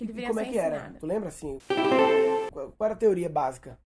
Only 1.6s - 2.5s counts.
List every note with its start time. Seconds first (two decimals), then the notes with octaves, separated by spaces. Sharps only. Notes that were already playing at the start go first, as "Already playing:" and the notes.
1.70 G4
1.77 E4
1.84 G4
1.92 C4
1.99 A4